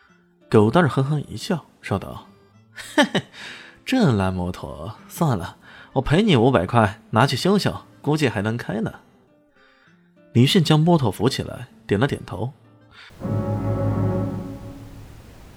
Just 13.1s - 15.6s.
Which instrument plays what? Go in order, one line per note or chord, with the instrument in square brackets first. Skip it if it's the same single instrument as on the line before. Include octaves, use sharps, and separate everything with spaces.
[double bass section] A1 G#2 D3 F#3 C#4